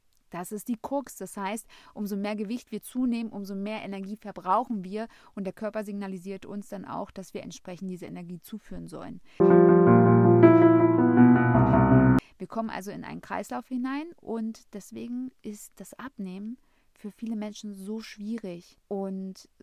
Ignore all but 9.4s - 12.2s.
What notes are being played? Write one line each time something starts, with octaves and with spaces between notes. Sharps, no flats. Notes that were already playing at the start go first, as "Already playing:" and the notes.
Already playing: F3 G3
F3
F3
A#2
A#2
F3
E4
E4
E4
B3
B2
B2
C2
C2
C3